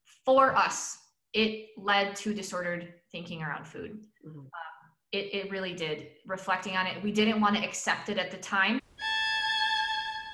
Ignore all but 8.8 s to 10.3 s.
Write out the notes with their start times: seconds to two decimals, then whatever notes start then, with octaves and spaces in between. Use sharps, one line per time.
9.00 A5 G#6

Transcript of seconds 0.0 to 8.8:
for us it led to disordered thinking around food. Mm-hmm. um, it, it really did. Reflecting on it we didn't want to accept it at the time.